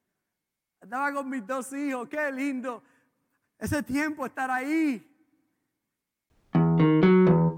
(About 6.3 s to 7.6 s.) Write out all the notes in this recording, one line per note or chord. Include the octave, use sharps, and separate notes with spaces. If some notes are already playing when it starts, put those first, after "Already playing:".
E2
D#3
F#3
E2